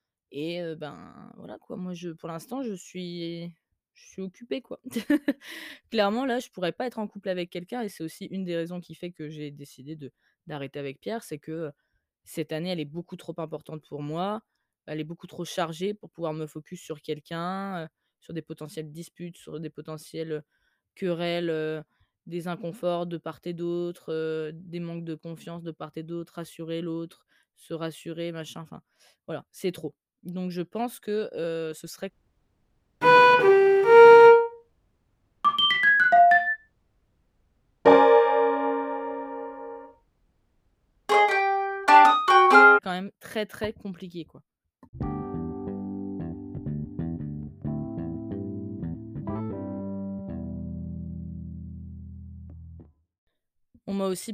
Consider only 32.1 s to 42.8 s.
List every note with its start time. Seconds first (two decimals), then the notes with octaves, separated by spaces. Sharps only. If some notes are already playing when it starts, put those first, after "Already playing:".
33.03 B4
33.41 G4
33.86 A#4
35.45 D6
35.58 G7
35.71 B6
35.83 G#6
36.00 F#6
36.12 F5
36.31 A6
37.85 C#4 A#4 C5 D5 G#5
41.09 G#4 C5 D#5
41.28 G4 G5
41.88 D4 G4 D5 A5
42.05 D#6
42.28 F#4 G5
42.51 C4 G#4 D#5 F6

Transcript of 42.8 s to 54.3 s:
quand même très, très compliqué, quoi. On m'a aussi